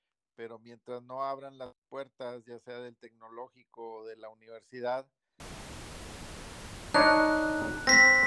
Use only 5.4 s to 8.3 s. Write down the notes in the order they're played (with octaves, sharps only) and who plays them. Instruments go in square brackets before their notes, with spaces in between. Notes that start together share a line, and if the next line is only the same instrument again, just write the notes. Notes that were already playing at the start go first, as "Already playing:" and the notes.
[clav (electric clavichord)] D4 D#4 C#5 [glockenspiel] F#6
[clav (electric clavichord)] C4 [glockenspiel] A#6 B6